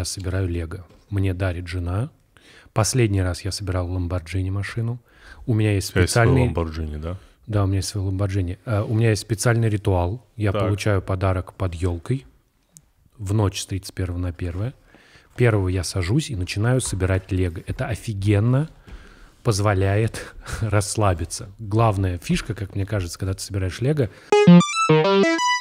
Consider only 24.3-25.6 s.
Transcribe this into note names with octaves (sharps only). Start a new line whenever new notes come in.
G#4
F3
D6
E6
D#3
G3
E4
B5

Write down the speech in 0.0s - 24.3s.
собираю Лего. Мне дарит жена. Последний раз я собирал Ламборджини машину. У меня есть тебя есть специальный... Ламборджини, да? Да, у меня есть свой Ламборджини. Э, У меня есть специальный ритуал. Я Так. получаю подарок под елкой в ночь с 31 на 1. Первого я сажусь и начинаю собирать Лего. Это офигенно позволяет расслабиться. Главная фишка, как мне кажется, когда ты собираешь Лего,